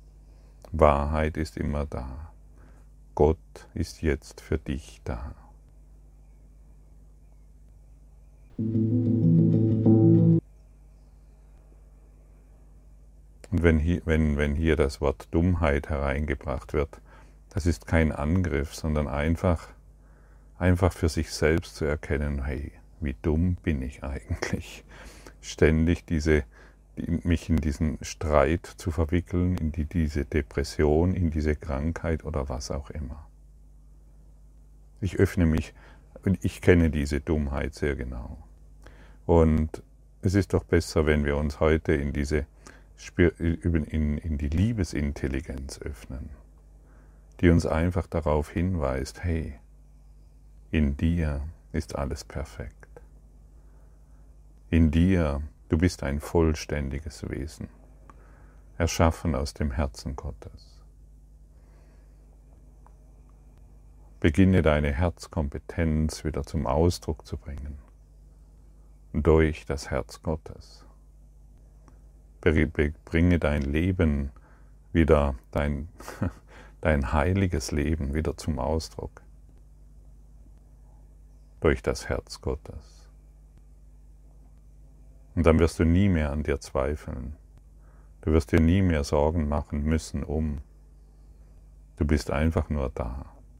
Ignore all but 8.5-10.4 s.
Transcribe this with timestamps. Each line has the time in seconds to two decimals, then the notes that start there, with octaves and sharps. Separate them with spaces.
8.59 A2
8.74 A2
8.91 B3
9.06 A2
9.22 E3
9.38 A2
9.54 A2
9.70 A2
9.86 A2
10.02 E3
10.17 E3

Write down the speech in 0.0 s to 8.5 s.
Wahrheit ist immer da. Gott ist jetzt für dich da.